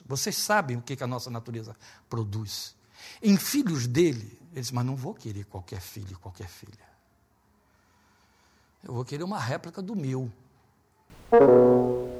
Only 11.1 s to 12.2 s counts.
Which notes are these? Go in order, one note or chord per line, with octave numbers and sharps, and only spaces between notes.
A#3
C#3
B2